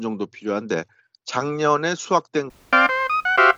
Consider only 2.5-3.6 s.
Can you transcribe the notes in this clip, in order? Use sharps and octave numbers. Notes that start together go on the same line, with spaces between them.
C4 D5 F5 G5
C5
D#6
F#5
F#4 G4 C5 E5 F5